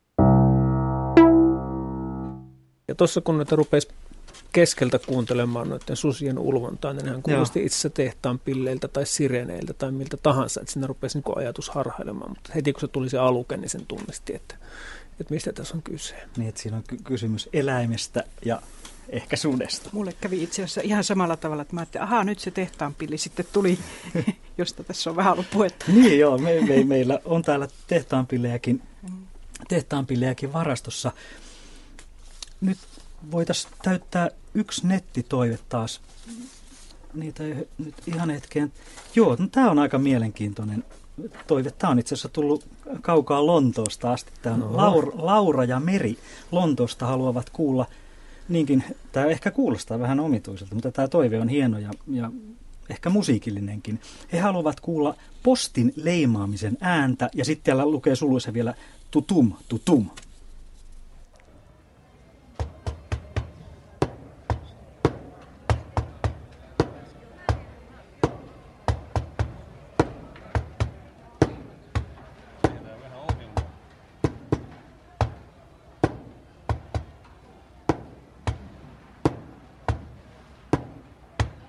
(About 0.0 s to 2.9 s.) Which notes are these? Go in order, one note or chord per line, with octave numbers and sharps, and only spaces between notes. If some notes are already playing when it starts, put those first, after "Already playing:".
C2
E4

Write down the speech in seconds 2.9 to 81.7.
Ja tuossa kun näitä rupesi keskeltä kuuntelemaan noiden susien ulvontaa, niin hän kuulosti itse asiassa tehtaan pilleiltä tai sireneiltä tai miltä tahansa, että siinä rupesi niin ajatus harhailemaan, mutta heti kun se tuli se aluke, niin sen tunnisti, että, että mistä tässä on kyse. Niin, että siinä on ky- kysymys eläimestä ja ehkä sudesta. Mulle kävi itse asiassa ihan samalla tavalla, että mä ajattelin, ahaa, nyt se tehtaanpilli sitten tuli, josta tässä on vähän ollut puhetta. niin joo, me, me, meillä on täällä tehtaanpillejäkin, tehtaanpillejäkin varastossa. Nyt voitaisiin täyttää yksi nettitoive taas. Niitä ei nyt ihan hetkeen. Joo, no, tämä on aika mielenkiintoinen toive. Tämä on itse asiassa tullut kaukaa Lontoosta asti. Tämä on no. Laura, Laura ja Meri Lontoosta haluavat kuulla niinkin, tämä ehkä kuulostaa vähän omituiselta, mutta tämä toive on hieno ja, ja ehkä musiikillinenkin. He haluavat kuulla postin leimaamisen ääntä ja sitten täällä lukee suluissa vielä tutum, tutum.